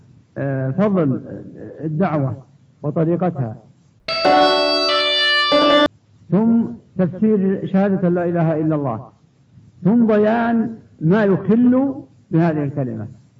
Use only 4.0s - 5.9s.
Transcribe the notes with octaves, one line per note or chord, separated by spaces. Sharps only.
E5
D4 F#4
D5
D4
E4
D4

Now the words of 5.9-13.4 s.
ثم تفسير شهادة لا إله إلا الله ثم بيان ما يخل بهذه الكلمة